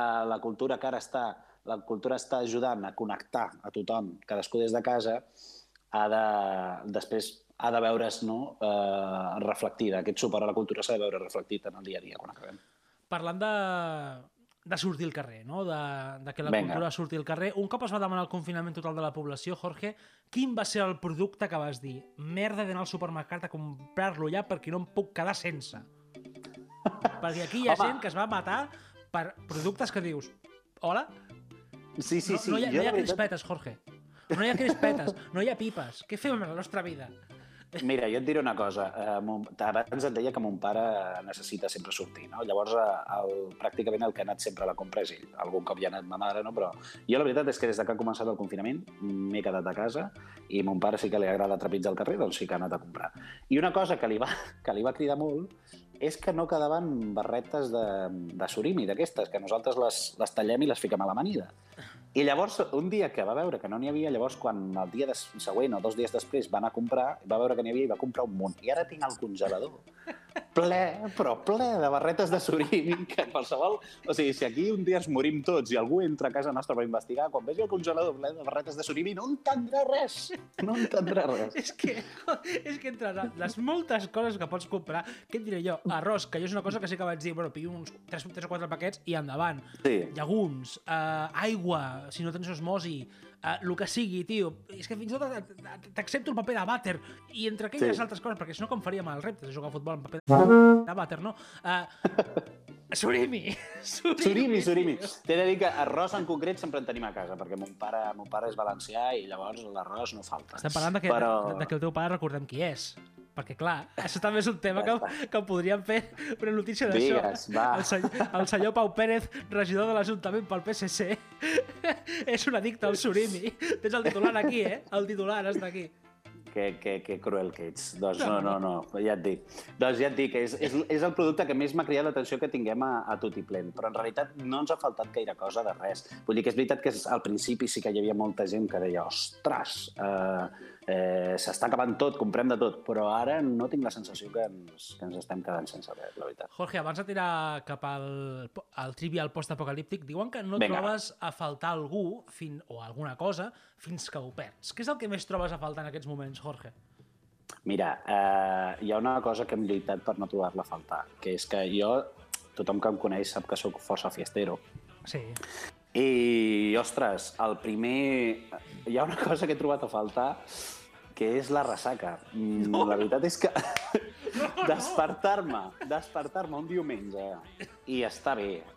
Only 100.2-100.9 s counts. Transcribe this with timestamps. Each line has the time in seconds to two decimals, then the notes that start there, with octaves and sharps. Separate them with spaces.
100.28 C#3
100.37 F#3
100.47 A#3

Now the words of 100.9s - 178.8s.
de vàter, no? Eh, surimi! Surimi, Surimi, surimi. T'he de dir que arròs en concret sempre en tenim a casa, perquè mon pare, mon pare és valencià i llavors l'arròs no falta. Estem parlant de que, Però... de, de que el teu pare recordem qui és. Perquè, clar, això també és un tema que, que podríem fer una notícia d'això. Digues, va. El, senyor, el senyor Pau Pérez, regidor de l'Ajuntament pel PSC, és un addicte al surimi. Tens el titular aquí, eh? El titular està aquí. Que, que, que cruel que ets. Doncs no, no, no, ja et dic. Doncs ja et dic, és, és, és el producte que més m'ha cridat l'atenció que tinguem a, a tot i plen, però en realitat no ens ha faltat gaire cosa de res. Vull dir que és veritat que al principi sí que hi havia molta gent que deia ostres, eh, eh, s'està acabant tot, comprem de tot, però ara no tinc la sensació que ens, que ens estem quedant sense res, la veritat. Jorge, abans de tirar cap al, al trivial post-apocalíptic, diuen que no Vinga. trobes a faltar algú fin, o alguna cosa fins que ho perds. Què és el que més trobes a faltar en aquests moments, Jorge? Mira, eh, hi ha una cosa que hem lluitat per no trobar-la a faltar, que és que jo, tothom que em coneix sap que sóc força fiestero, Sí. I, ostres, el primer... Hi ha una cosa que he trobat a faltar que és la ressaca. No. La veritat és que despertar-me, despertar-me un diumenge i estar bé,